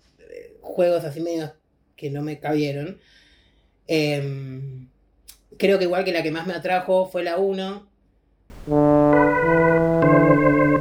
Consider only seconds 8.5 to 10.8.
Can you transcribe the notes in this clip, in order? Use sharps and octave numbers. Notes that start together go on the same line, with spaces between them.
D3
B4
E3
D3 C5